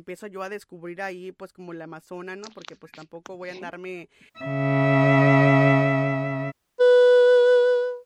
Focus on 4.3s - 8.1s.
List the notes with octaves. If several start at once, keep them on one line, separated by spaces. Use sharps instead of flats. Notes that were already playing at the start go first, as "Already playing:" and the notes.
C#3 E5
B4